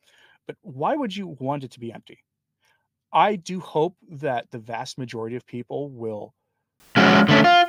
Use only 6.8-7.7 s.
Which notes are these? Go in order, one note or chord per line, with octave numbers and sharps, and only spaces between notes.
F3 G#3 C#4 F#4
D3 A3 C#4
F4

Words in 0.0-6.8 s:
But why would you want it to be empty? I do hope that the vast majority of people will